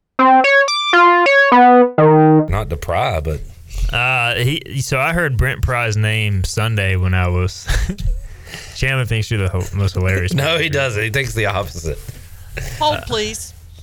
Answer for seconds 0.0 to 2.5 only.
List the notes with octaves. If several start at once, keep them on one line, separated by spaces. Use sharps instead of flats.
C4
C#5
D6
F4
C#5
B3
D#3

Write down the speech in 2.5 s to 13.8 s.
Not to pry, but Uh, he. So I heard Brent Pry's name Sunday when I was. Chandler thinks you're the most hilarious. no, he doesn't. He thinks the opposite. Hold, please.